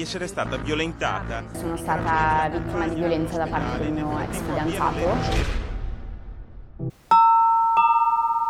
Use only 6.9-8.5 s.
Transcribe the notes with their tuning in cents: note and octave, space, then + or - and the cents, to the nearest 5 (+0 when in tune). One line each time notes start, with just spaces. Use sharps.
A#5 -35 E6 +5
A#5 +0 D6 +45